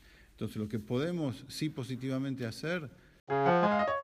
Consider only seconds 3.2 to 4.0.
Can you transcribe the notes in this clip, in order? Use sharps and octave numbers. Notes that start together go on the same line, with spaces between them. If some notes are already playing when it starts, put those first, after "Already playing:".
C#3 G#4
F3 F#5
G#3 G#5
F5
D#5
C#5